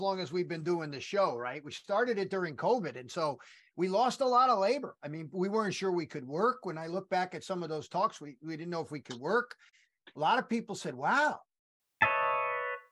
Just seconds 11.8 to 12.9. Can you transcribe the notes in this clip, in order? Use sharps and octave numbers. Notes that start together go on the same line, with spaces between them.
B4 C#5 D#5 E5 A5